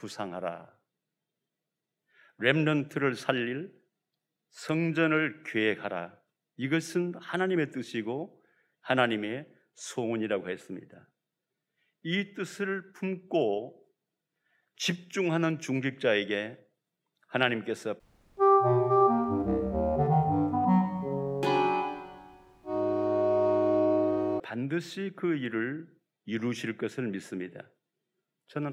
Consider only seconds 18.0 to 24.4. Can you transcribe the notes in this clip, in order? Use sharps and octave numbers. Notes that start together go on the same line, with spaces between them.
G4
B2
G4
A#3
G2
C2
D#2
D3
D#3
G2
B3
F#3
C#3
F#3 D4 G5 G#5 B5
G#2 D#4 F#4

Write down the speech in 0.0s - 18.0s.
부상하라. 렘넌트를 살릴 성전을 계획하라. 이것은 하나님의 뜻이고 하나님의 소원이라고 했습니다. 이 뜻을 품고 집중하는 중직자에게 하나님께서